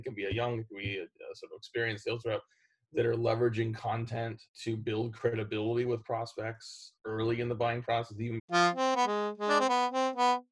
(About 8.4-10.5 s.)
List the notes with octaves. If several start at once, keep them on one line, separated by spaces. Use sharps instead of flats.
F3 F4
C4
B3
G#3
G#3
D4
C4
B3
C4
B3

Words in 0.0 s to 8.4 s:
It can be a young, it can be a, a sort of experienced sales rep that are leveraging content to build credibility with prospects early in the buying process, even